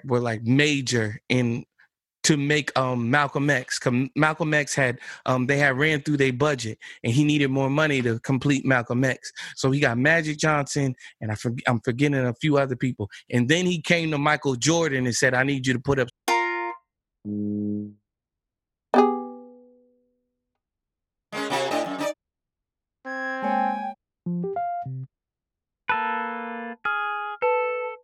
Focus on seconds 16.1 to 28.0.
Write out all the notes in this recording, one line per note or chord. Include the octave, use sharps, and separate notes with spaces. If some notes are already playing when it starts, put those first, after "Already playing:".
F4 A#4 A#5
G#2
B3 G4 G#4
G#3 A#3 C#4
C3 A#3 F#4
A2 D4 D#5
F#2
D4 D#4 D5
C4 G#6
G#3 A#3 C#5 G5 G#5
F3
G4
F5
C3
A#3 A4 B4 A5
G#4 F6
A4 B4 A5